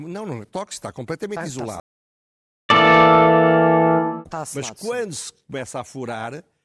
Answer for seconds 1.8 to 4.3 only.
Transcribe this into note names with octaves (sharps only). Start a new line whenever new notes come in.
E3 A#3 A4 D5